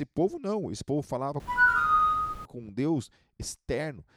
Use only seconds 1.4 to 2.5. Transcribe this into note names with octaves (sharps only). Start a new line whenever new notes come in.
B5
F#6
F6
D#6